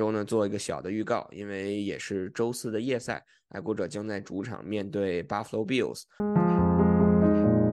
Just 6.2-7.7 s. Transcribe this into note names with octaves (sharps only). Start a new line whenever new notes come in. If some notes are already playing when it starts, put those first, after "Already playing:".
Already playing: G#3
F3
F2
G#3
G#3
D#4
A#2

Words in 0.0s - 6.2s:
周呢，做一个小的预告，因为也是周四的夜赛，爱国者将在主场面对 Buffalo Bills。